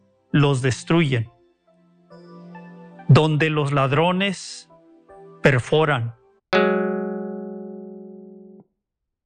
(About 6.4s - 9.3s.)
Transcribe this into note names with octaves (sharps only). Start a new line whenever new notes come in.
F#3 G#3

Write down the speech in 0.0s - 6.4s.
los destruyen, donde los ladrones perforan